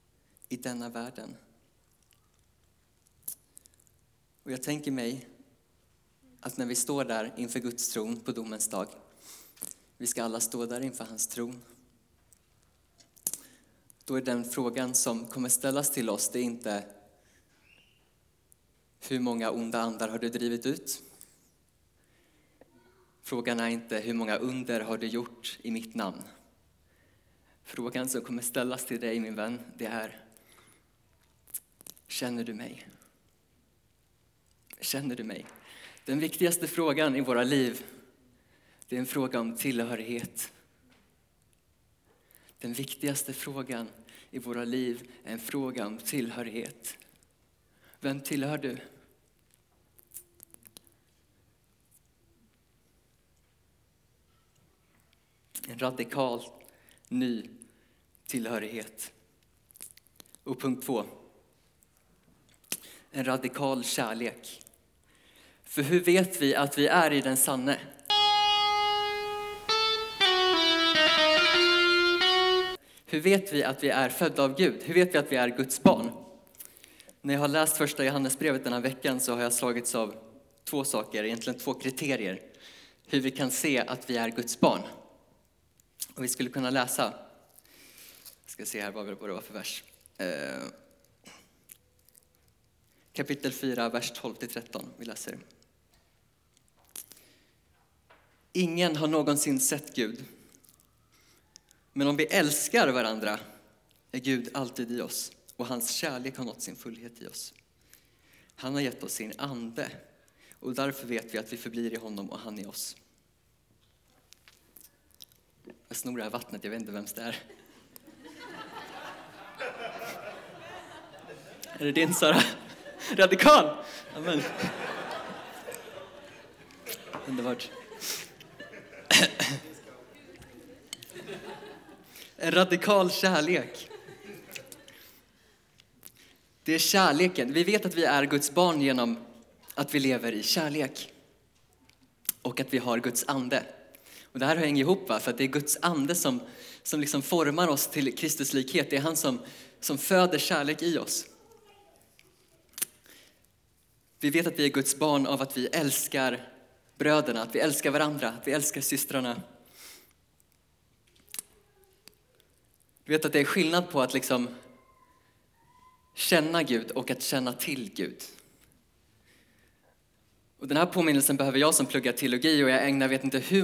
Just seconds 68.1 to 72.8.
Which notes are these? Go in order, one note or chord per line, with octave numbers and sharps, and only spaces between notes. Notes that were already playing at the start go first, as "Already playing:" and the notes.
Already playing: G#4
A4
G4
F#4
E4
D#4
E4
D#4
F4
E4
F4
F#4